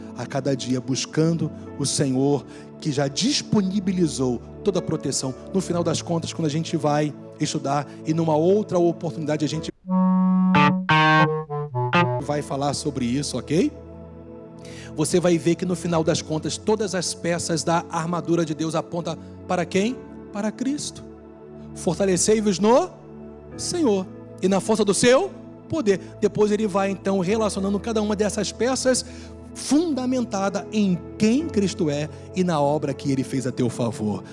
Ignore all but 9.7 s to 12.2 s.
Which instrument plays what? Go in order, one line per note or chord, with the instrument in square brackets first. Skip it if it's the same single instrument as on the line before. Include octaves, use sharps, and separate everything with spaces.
[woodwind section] F#3
[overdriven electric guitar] D3
D#3
[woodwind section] F3
D#3
D3
B2
[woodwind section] B2 [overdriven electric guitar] F3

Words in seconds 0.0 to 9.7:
a cada dia buscando o Senhor que já disponibilizou toda a proteção. No final das contas, quando a gente vai estudar e numa outra oportunidade a gente